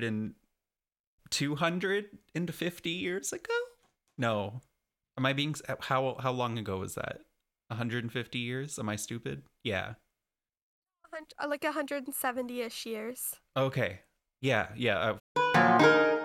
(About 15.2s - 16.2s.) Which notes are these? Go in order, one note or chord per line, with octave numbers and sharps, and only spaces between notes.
B4
A#2 F3 F#3
D#4 G#4 A#4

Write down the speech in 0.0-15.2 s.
and two hundred and fifty years ago. No, am I being how how long ago was that? 150 years? Am I stupid? Yeah. Uh, like 170ish years. Okay. Yeah, yeah.